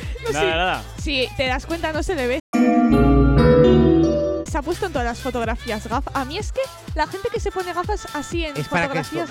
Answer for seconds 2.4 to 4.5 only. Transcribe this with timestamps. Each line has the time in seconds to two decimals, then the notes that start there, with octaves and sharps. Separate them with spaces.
2.53 A#3 B3 D#4 F5 D6
2.90 A#1 C#3 C#4 G#4 D6 F6
3.36 D2 D#3 A#3 B4 E6 A#6
3.64 E4 F#4
4.03 D5